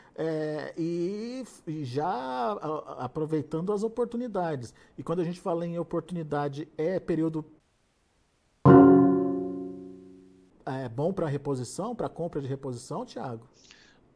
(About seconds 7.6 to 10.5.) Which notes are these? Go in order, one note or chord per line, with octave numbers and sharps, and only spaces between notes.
C#3 F#3 F4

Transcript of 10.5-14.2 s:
é, bom para reposição, para compra de reposição, Tiago?